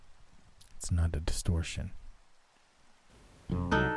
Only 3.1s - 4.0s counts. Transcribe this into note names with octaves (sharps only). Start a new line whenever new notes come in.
E1 F2
C2 F#3 D4 D#4 A4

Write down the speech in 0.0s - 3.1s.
it's not a distortion.